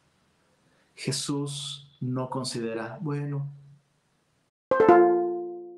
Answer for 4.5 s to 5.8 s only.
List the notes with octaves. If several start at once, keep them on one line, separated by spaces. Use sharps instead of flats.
C5
A4
F4